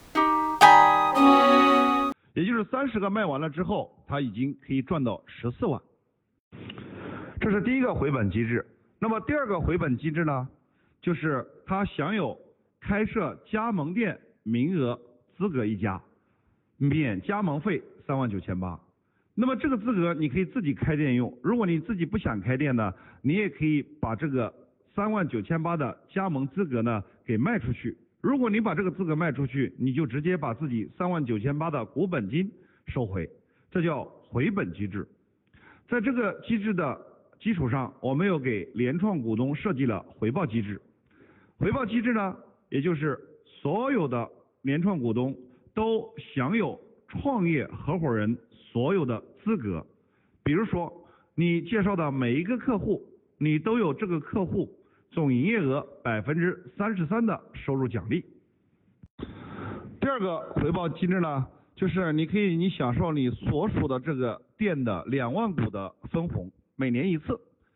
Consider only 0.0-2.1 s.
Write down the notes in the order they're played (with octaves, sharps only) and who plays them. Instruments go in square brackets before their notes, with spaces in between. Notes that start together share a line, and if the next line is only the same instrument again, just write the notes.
[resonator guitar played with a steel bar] D#4 G4
[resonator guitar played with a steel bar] D#3 G3 A#5 [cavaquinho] G5 G#5 B5 [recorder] D#6
[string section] B3 C#4 F#4 [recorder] D#6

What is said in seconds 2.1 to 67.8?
也就是三十个卖完了之后，他已经可以赚到十四万。这是第一个回本机制。那么第二个回本机制呢，就是他享有开设加盟店名额资格一家，免加盟费三万九千八。那么这个资格你可以自己开店用，如果你自己不想开店呢，你也可以把这个。三万九千八的加盟资格呢，给卖出去。如果你把这个资格卖出去，你就直接把自己三万九千八的股本金收回，这叫回本机制。在这个机制的基础上，我们又给联创股东设计了回报机制。回报机制呢，也就是所有的联创股东都享有创业合伙人所有的资格。比如说，你介绍的每一个客户，你都有这个客户。总营业额百分之三十三的收入奖励。第二个回报机制呢，就是你可以你享受你所属的这个店的两万股的分红，每年一次。